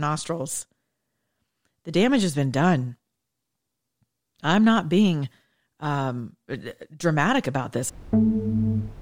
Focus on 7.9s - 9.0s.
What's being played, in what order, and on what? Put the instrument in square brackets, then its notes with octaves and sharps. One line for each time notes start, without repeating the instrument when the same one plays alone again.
[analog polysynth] G#2 A3